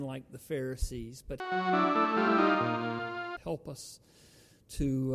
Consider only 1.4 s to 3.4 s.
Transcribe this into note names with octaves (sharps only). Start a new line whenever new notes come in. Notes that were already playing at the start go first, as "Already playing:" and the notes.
Already playing: F#4
F#3
D4 E4
A3
G3 F4
E4
D#4 F4
A#2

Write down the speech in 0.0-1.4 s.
like the Pharisees, but